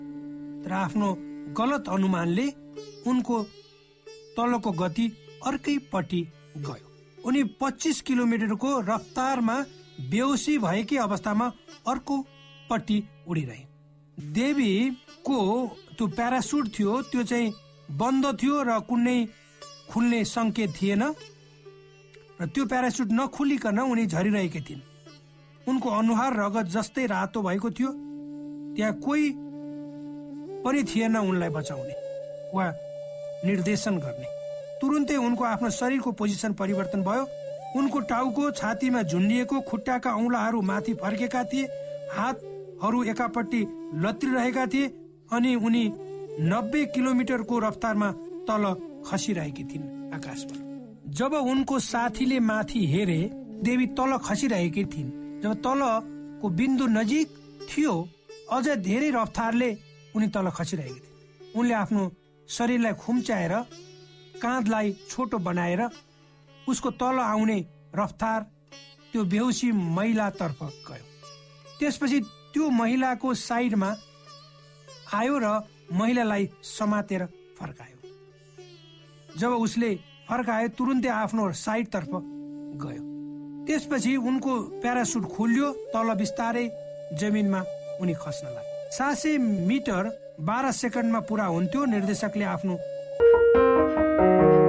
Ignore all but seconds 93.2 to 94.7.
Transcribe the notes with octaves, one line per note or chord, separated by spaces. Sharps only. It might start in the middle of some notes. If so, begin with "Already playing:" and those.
Already playing: A#4
A#4
C4
D#4
D#4
F#3
D#3